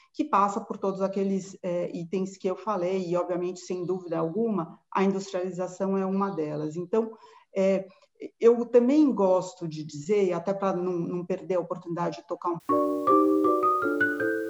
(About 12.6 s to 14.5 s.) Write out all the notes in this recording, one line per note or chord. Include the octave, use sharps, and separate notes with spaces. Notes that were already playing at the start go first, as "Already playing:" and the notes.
D4 F#4 A#4 D5 C#6
D#4 G4 C5 D6
F#4 B4 D5 D6
D#6
D4 F4 A4 C#5 F6
F#6
E4 A4 C5 G6